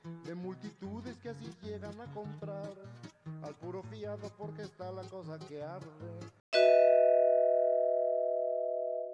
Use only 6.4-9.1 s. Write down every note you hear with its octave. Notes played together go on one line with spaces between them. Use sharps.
F#4 B4 D#5 E5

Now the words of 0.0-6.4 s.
de multitudes que así llegan a comprar. Al puro fiado porque está la cosa que arde.